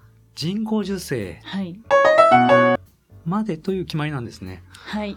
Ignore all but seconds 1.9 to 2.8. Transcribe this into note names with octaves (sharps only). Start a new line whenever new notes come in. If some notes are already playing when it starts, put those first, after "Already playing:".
C#5
D#5
E5
B2 F#5
B2 C#5